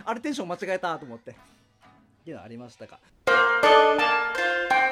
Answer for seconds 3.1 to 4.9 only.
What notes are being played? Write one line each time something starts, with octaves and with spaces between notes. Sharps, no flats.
A#3 C5
D4 A4 D5 D#5
A#3 A5
F4 C5
C4 G5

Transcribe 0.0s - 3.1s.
あれテンション間違えたと思って。っていうのありましたか？